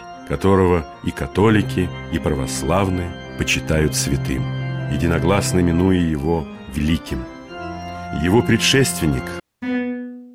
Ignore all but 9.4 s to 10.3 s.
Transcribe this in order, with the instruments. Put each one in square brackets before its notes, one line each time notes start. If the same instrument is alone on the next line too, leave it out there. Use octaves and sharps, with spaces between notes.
[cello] B3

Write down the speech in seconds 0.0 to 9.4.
которого и католики, и православные почитают святым, единогласно минуя его великим. Его предшественник,